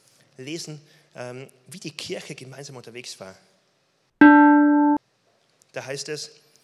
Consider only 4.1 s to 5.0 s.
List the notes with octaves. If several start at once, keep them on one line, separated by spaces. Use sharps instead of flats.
D4